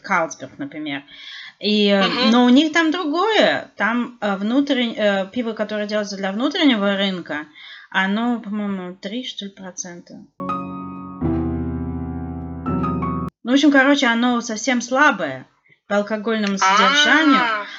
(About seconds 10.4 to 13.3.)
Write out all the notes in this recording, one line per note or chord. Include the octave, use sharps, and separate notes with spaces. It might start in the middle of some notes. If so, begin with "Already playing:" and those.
Already playing: C#3 F#3 C#4 C#6
D#6
E2 C3 E3 C4
E2 C3 F#3 E6
D#6
C#6